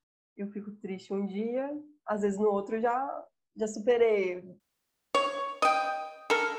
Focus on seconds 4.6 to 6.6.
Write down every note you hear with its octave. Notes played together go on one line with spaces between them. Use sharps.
C#5
D#5 G5
A4 A#4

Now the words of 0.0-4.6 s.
eu fico triste um dia, às vezes no outro já já superei.